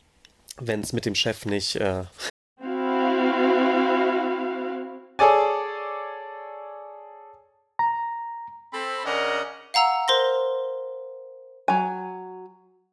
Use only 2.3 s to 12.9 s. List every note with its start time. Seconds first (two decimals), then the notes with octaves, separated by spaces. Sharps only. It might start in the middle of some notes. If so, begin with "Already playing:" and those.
2.63 C4 E4 F#4 F5
5.19 G#4 A4 C#5 D5 G#5
7.79 A#5
8.73 C4 A4 B5
9.05 C#3 C#4 D4 A#4 D#5 F#5
9.74 F5 F#5 A#5 E6 F7
10.08 A#4 C5 C6 A#6
11.68 F#3 G#5